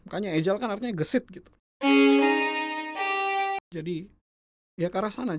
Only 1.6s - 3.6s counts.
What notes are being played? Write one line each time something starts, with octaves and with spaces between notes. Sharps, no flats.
C#4 G#4
D#4
G4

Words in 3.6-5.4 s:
Jadi ya ke arah sana.